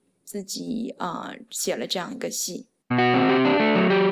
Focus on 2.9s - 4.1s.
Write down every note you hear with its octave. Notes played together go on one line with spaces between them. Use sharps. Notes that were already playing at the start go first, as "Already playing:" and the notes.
Already playing: B2
F#4
C4
G4
D4
A3
F#3
G4